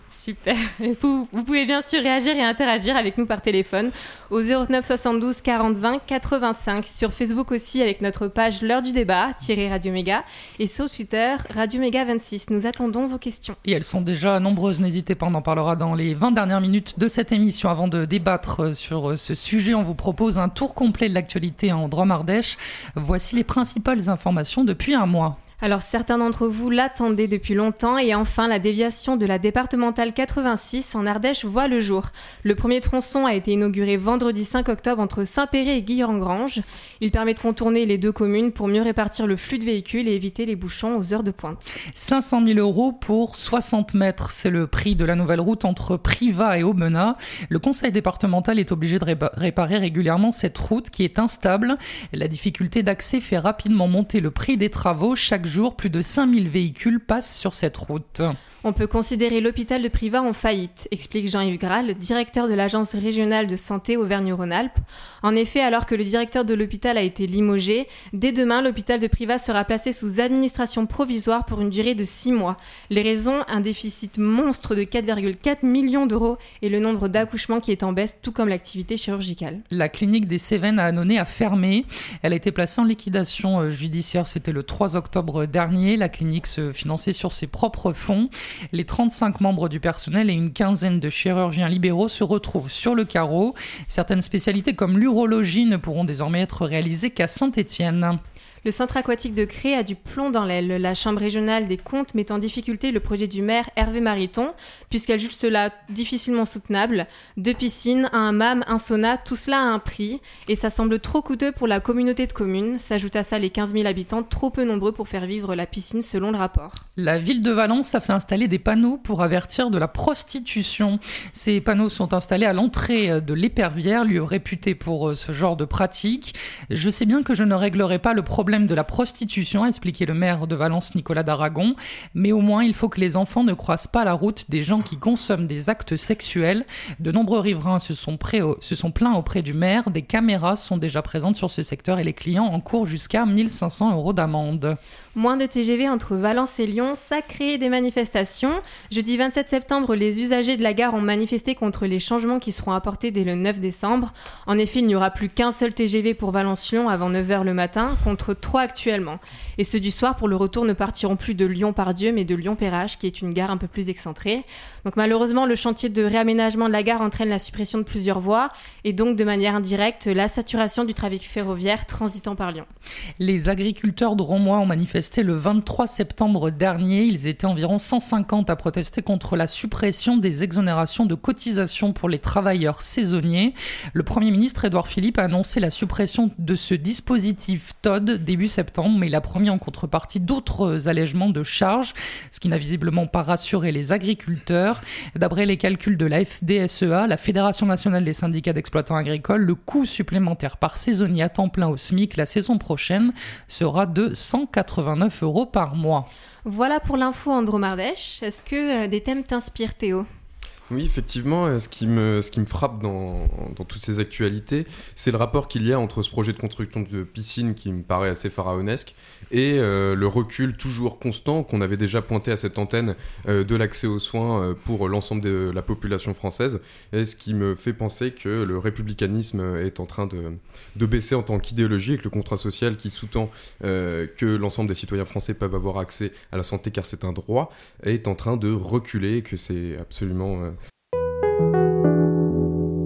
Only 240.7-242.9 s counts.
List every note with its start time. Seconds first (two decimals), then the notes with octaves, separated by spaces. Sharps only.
240.93 E2 B4
241.23 G#4
241.39 E3
241.54 F#4
241.84 E3 D4
242.30 E2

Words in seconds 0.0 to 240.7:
Super. Vous, vous, pouvez bien sûr réagir et interagir avec nous par téléphone au 09 72 40 20 85 sur Facebook aussi avec notre page l'heure du débat Radio Méga et sur Twitter Radio Méga 26. Nous attendons vos questions. Et elles sont déjà nombreuses, n'hésitez pas, on en parlera dans les 20 dernières minutes de cette émission. Avant de débattre sur ce sujet, on vous propose un tour complet de l'actualité en Drôme-Ardèche. Voici les principales informations depuis un mois. Alors certains d'entre vous l'attendaient depuis longtemps et enfin la déviation de la départementale 86 en Ardèche voit le jour. Le premier tronçon a été inauguré vendredi 5 octobre entre Saint-Péret et Guillerand-Grange. Il permet de contourner les deux communes pour mieux répartir le flux de véhicules et éviter les bouchons aux heures de pointe. 500 000 euros pour 60 mètres, c'est le prix de la nouvelle route entre Privas et Aubenas. Le conseil départemental est obligé de réparer régulièrement cette route qui est instable. La difficulté d'accès fait rapidement monter le prix des travaux chaque jour, plus de 5000 véhicules passent sur cette route. On peut considérer l'hôpital de Privas en faillite, explique Jean-Yves Graal, directeur de l'Agence régionale de santé Auvergne-Rhône-Alpes. En effet, alors que le directeur de l'hôpital a été limogé, dès demain, l'hôpital de Privas sera placé sous administration provisoire pour une durée de six mois. Les raisons, un déficit monstre de 4,4 millions d'euros et le nombre d'accouchements qui est en baisse, tout comme l'activité chirurgicale. La clinique des Cévennes à Annonay a fermé. Elle a été placée en liquidation euh, judiciaire, c'était le 3 octobre dernier. La clinique se finançait sur ses propres fonds. Les 35 membres du personnel et une quinzaine de chirurgiens libéraux se retrouvent sur le carreau. Certaines spécialités comme l'urologie ne pourront désormais être réalisées qu'à Saint-Étienne. Le centre aquatique de Cré a du plomb dans l'aile. La Chambre régionale des comptes met en difficulté le projet du maire Hervé Mariton, puisqu'elle juge cela difficilement soutenable. Deux piscines, un hammam, un sauna, tout cela a un prix, et ça semble trop coûteux pour la communauté de communes. S'ajoute à ça les 15 000 habitants, trop peu nombreux pour faire vivre la piscine selon le rapport. La ville de Valence a fait installer des panneaux pour avertir de la prostitution. Ces panneaux sont installés à l'entrée de l'épervière, lieu réputé pour euh, ce genre de pratique. Je sais bien que je ne réglerai pas le problème de la prostitution, a expliqué le maire de Valence Nicolas d'Aragon, mais au moins il faut que les enfants ne croisent pas la route des gens qui consomment des actes sexuels. De nombreux riverains se sont, se sont plaints auprès du maire, des caméras sont déjà présentes sur ce secteur et les clients encourent jusqu'à 1500 euros d'amende. Moins de TGV entre Valence et Lyon, ça crée des manifestations. Jeudi 27 septembre, les usagers de la gare ont manifesté contre les changements qui seront apportés dès le 9 décembre. En effet, il n'y aura plus qu'un seul TGV pour Valence-Lyon avant 9h le matin, contre trois actuellement. Et ceux du soir pour le retour ne partiront plus de Lyon-Pardieu, mais de Lyon-Perrache, qui est une gare un peu plus excentrée. Donc malheureusement, le chantier de réaménagement de la gare entraîne la suppression de plusieurs voies, et donc de manière indirecte, la saturation du trafic ferroviaire transitant par Lyon. Les agriculteurs de Romois ont manifesté le 23 septembre dernier. Ils étaient environ 150 à protester contre la suppression des exonérations de cotisations pour les travailleurs saisonniers. Le Premier ministre Édouard Philippe a annoncé la suppression de ce dispositif TOD début septembre, mais il a promis en contrepartie d'autres allègements de charges, ce qui n'a visiblement pas rassuré les agriculteurs. D'après les calculs de la FDSEA, la Fédération nationale des syndicats d'exploitants agricoles, le coût supplémentaire par saisonnier à temps plein au SMIC la saison prochaine sera de 189 euros par mois. Voilà pour l'info Andromardèche. Est-ce que euh, des thèmes t'inspirent Théo? Oui, effectivement, euh, ce qui me, frappe dans, toutes ces actualités, c'est le rapport qu'il y a entre ce projet de construction de piscine qui me paraît assez pharaonesque et euh, le recul toujours constant qu'on avait déjà pointé à cette antenne euh, de l'accès aux soins pour l'ensemble de la population française, et ce qui me fait penser que le républicanisme est en train de, baisser en tant qu'idéologie et que le contrat social qui sous-tend que l'ensemble des citoyens français peuvent avoir accès à la santé car c'est un droit est en train de reculer, que c'est absolument